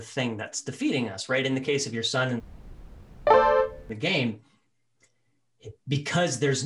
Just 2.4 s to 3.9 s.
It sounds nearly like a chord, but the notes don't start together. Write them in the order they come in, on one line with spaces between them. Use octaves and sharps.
D5 A4 C5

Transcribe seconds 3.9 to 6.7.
the game, because there's